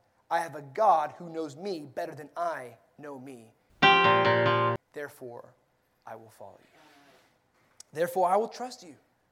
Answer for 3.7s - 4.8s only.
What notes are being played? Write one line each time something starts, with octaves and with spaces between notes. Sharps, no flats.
F3 G4
A#2
A#2
F3